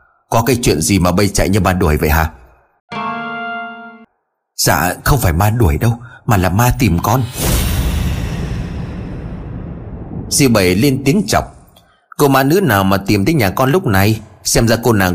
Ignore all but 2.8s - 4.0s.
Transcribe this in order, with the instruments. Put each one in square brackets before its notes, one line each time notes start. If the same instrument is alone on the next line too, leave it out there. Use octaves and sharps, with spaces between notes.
[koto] A3 A#3 [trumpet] F5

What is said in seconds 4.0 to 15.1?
Dạ không phải ma đuổi đâu, Mà là ma tìm con. Dì Bảy lên tiếng chọc. Cô ma nữ nào mà tìm tới nhà con lúc này, Xem ra cô nàng